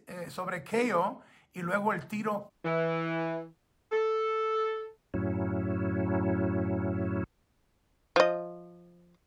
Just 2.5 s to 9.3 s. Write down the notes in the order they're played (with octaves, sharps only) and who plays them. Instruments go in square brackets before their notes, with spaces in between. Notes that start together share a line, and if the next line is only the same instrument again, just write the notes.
[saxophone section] E3
A4
[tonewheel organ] F#2 A2 F#3 C#4 E4
[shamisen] F3 D#5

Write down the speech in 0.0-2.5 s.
eh, sobre KO y luego el tiro